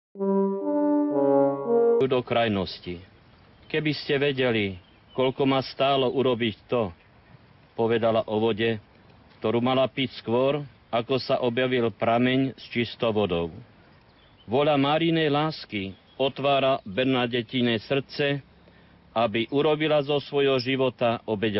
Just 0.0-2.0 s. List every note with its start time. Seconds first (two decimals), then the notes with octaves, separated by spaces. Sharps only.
0.18 G3
0.62 D4
1.12 C#3
1.66 A#3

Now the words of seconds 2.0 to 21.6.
ju do krajnosti. Keby ste vedeli, koľko ma stálo urobiť to, povedala o vode, ktorú mala piť skôr, ako sa objavil prameň s čistou vodou. Vola Márinej lásky otvára Bernadetine srdce, aby urobila zo svojho života obeď